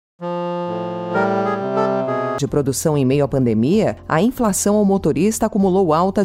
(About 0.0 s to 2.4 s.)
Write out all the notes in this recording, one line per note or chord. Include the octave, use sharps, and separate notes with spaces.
F3
A2
G3 A#4
G#4
C3
A4
B2 G#4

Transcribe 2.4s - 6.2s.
de produção em meio à pandemia, a inflação ao motorista acumulou alta